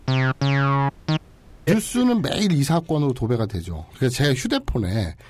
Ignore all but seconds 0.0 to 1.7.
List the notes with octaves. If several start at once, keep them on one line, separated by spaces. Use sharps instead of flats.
C3
C#3
D#3